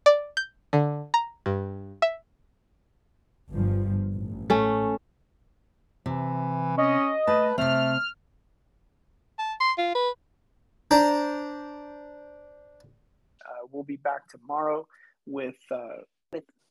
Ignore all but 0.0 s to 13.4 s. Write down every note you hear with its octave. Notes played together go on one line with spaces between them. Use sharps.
D5
G6
D3
A#5
G2
E5
G1 G2 F3
A1
A3 C#4
C3 E3
C#4 D#5
A3 B4 A5
C3 A3 C4 F6
A5
C6
F4
B4
D4 C5 A#5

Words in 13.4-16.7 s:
uh, we'll be back tomorrow with uh, with